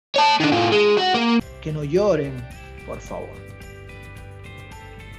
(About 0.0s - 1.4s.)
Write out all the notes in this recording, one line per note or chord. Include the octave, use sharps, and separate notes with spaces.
C#5 A5
D#3 D4
A2 F4
G#3
F#4
A#3